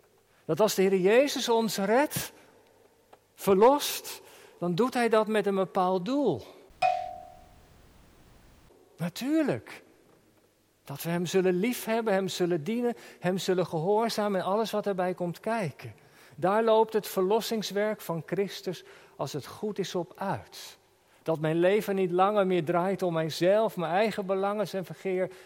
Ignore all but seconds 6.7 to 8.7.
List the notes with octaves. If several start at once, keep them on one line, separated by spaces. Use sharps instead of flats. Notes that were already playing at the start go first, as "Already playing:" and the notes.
D#5 F5 F#5